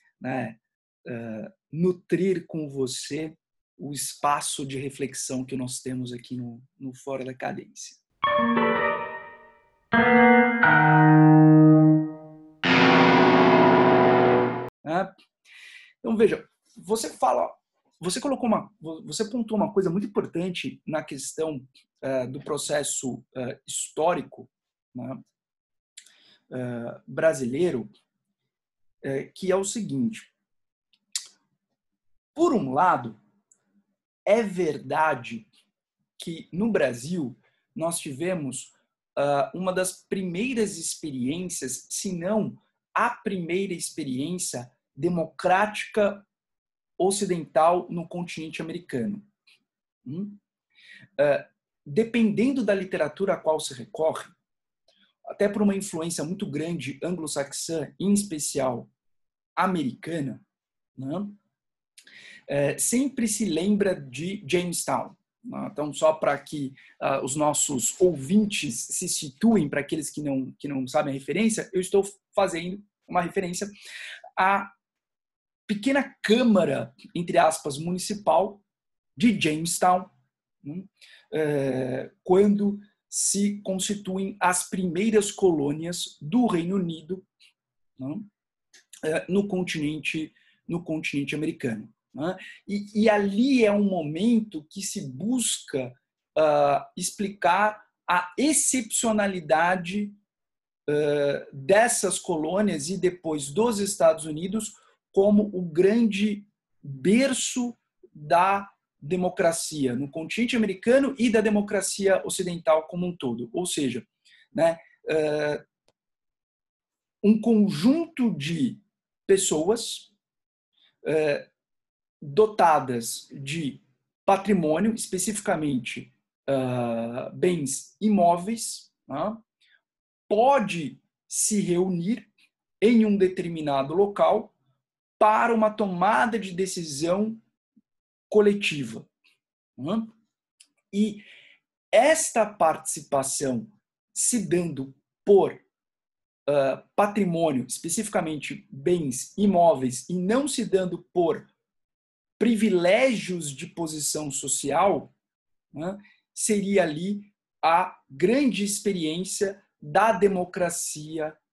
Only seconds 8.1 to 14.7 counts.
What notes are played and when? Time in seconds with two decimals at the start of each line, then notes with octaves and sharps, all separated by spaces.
8.24 D5 C#6
8.38 A#3
8.56 G4 A4 B4 D5 B5
8.75 A#4 D5 D#5 A#5
9.93 A#3 B3
10.63 D#3 F#5 G5 A#5 F#6
12.65 F2 B2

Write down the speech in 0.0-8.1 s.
né, uh, nutrir com você o espaço de reflexão que nós temos aqui no, no Fora da Cadência.